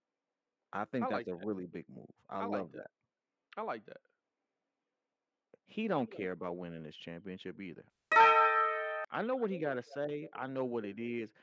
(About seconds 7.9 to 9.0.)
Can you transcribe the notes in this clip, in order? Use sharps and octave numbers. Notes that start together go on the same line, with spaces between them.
A4 D#5 G5